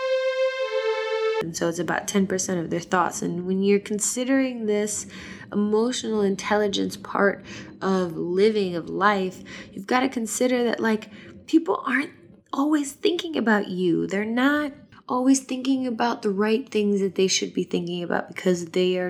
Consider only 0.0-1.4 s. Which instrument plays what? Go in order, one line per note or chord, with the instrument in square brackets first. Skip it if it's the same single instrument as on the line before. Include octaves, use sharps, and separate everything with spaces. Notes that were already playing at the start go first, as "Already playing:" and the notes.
Already playing: [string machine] C5
A4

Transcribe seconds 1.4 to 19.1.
And so it's about 10% of their thoughts. And when you're considering this emotional intelligence part of living, of life, you've got to consider that, like, people aren't always thinking about you. They're not always thinking about the right things that they should be thinking about because they are